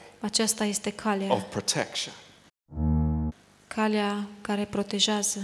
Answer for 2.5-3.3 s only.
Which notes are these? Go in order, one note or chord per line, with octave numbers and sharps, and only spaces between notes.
D#2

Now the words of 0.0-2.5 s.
Aceasta este calea of protection.